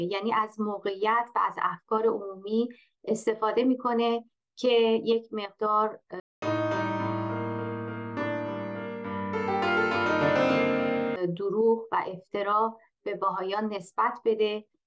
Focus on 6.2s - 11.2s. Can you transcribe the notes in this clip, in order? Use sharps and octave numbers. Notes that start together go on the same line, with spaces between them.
A2 D#4
G3 D#4
A2
A#3
A#3
A#3
A2 D4
G3
A#3
G2
A#3 A4
G4
A#3 F4
A4
G2 F4
D#4
D3 D4
C4
D3 A#3
A#3